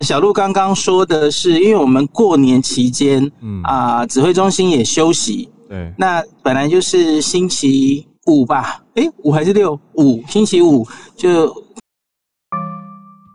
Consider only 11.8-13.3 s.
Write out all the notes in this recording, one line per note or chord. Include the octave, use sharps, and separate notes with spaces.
E3 G3 D6